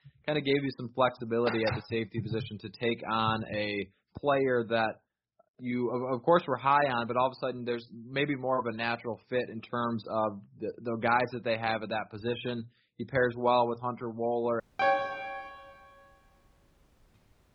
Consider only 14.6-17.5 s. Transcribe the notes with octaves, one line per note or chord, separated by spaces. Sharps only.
C#5 G5